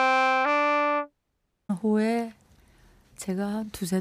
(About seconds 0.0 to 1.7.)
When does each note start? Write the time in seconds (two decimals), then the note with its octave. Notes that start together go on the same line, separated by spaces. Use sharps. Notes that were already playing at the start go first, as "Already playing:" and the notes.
Already playing: C4
0.46 D4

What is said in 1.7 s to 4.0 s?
후에 제가 한 두세